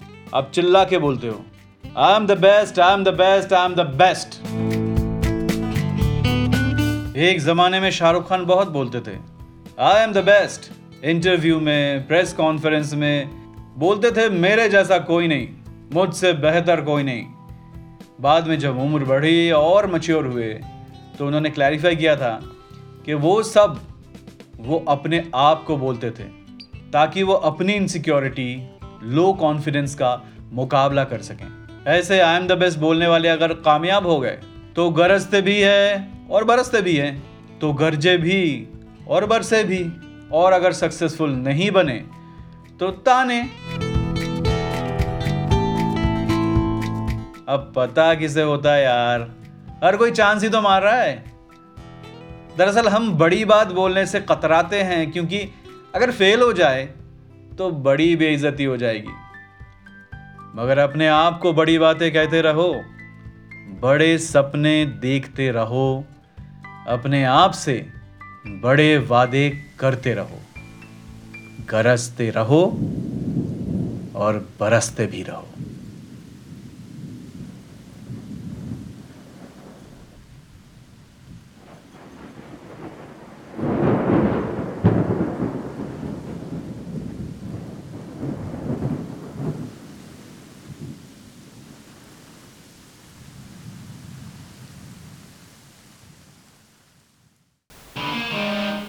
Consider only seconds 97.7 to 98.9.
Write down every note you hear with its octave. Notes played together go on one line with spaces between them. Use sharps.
D2 E3
A#3
D#3 G3 G#3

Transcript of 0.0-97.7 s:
आप चिल्ला के बोलते हो I am the best I am the best I am the best एक जमाने में शाहरुख खान बहुत बोलते थे I am the best interview में, प्रेस कॉन्फ्रेंस में, बोलते थे, मेरे जैसा कोई नहीं, मुझसे बेहतर कोई नहीं. बाद में जब उम्र बढ़ी और मच्योर हुए तो उन्होंने क्लैरिफाई किया था कि वो सब, वो अपने आप को बोलते थे। ताकि वो अपनी इनसिक्योरिटी लो कॉन्फिडेंस का मुकाबला कर सकें। ऐसे आई एम द बेस्ट बोलने वाले अगर कामयाब हो गए तो गरजते भी है और बरसते भी हैं तो गरजे भी और बरसे भी। और अगर सक्सेसफुल नहीं बने तो ताने। अब पता किसे होता है यार? हर कोई चांस ही तो मार रहा है। दरअसल हम बड़ी बात बोलने से कतराते हैं, क्योंकि अगर फेल हो जाए तो बड़ी बेइज्जती हो जाएगी। मगर अपने आप को बड़ी बातें कहते रहो, बड़े सपने देखते रहो, अपने आप से बड़े वादे करते रहो। गरजते रहो और बरसते भी रहो।